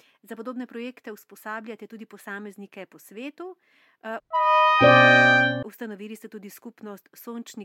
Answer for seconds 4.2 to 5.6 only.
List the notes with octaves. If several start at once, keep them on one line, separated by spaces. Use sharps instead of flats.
D#5 B5
B2 C#4 C5 D5 G5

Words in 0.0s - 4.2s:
Za podobne projekte usposabljate tudi posameznike po svetu. Uh,